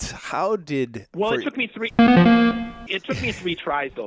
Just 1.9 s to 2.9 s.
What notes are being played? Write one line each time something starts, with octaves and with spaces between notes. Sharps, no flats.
A#3
B3
F3
A#3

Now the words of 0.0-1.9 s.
How did? Well, for... it took me three.